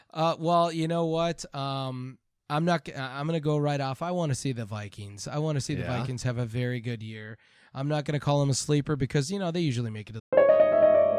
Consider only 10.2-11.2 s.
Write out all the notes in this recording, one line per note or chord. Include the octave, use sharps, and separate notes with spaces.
C5
C#5
D#5
D#5
E5
D#5
D5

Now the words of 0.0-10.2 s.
Uh, well, you know what? Um, I'm not. I'm gonna go right off. I want to see the Vikings. I want to see the Yeah. Vikings have a very good year. I'm not gonna call them a sleeper because you know they usually make it to